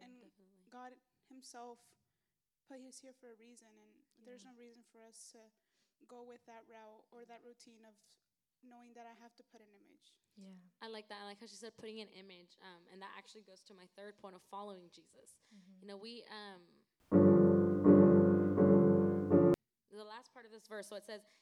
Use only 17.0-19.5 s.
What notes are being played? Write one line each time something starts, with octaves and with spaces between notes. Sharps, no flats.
G2 D3 F3 C#4
G2 D3 F3 C#4
G2 D3 F3 C#4
D3 F3 C#4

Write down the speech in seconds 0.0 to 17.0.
and definitely. God Himself put us here for a reason, and there's no reason for us to go with that route or that routine of knowing that I have to put an image. yeah. I like that. I like how she said putting an image, um, and that actually goes to my third point of following Jesus. You know, we um,